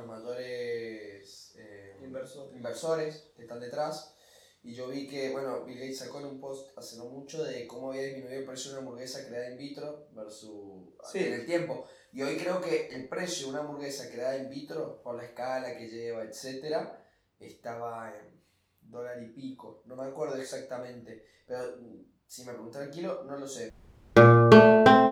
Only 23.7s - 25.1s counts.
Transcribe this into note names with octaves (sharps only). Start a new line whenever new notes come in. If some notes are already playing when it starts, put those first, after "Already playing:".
A#2
A3
C4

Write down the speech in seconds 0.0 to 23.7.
los mayores eh, Inversores. inversores que están detrás. Y yo vi que, bueno, Bill Gates sacó en un post hace no mucho de cómo había disminuido el precio de una hamburguesa creada in vitro versus Sí. en el tiempo. Y hoy creo que el precio de una hamburguesa creada in vitro, por la escala que lleva, etcétera, estaba en dólar y pico. No me acuerdo exactamente. Pero mm, si me preguntan el kilo, no lo sé.